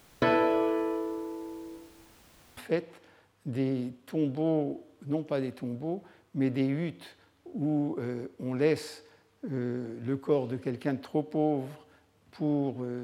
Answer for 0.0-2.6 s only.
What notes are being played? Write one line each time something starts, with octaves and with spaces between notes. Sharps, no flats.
D4 E4 A4 B4